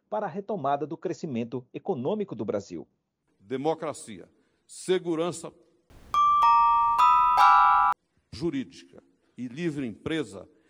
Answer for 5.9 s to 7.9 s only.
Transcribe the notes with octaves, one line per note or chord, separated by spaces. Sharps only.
D6
A#5 D6
B5 D#6 E6
G5 G#5 B5 D6 E6 F6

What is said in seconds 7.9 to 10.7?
jurídica e livre empresa